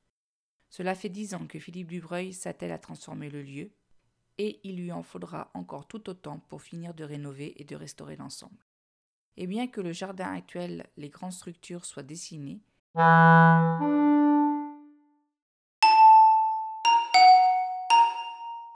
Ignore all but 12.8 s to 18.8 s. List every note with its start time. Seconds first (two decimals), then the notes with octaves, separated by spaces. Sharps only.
12.98 E3
13.80 D4
15.83 A5
16.85 A#5
17.14 F#5
17.90 A#5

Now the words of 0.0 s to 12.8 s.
Cela fait dix ans que Philippe Dubreuil s'attelle à transformer le lieu, et il lui en faudra encore tout autant pour finir de rénover et de restaurer l'ensemble. Et bien que le jardin actuel, les grandes structures soient dessinées,